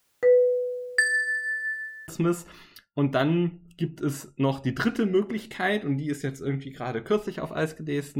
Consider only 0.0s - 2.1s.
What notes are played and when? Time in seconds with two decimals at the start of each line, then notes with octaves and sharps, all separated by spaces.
0.23 B4
0.98 A6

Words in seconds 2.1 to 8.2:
Smith. Und dann gibt es noch die dritte Möglichkeit und die ist jetzt irgendwie gerade kürzlich auf Eis gelesen.